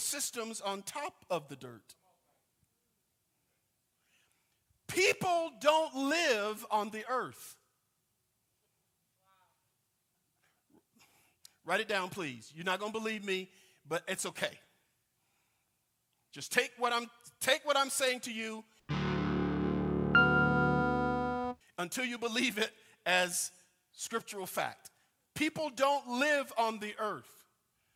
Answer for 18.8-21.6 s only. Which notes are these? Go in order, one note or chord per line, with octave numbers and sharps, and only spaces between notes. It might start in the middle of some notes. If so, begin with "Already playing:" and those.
D2 D3 F#3
B3 F6